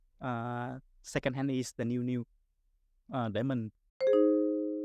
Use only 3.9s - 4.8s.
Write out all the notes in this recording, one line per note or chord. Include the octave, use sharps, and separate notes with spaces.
C5
G#4
D#4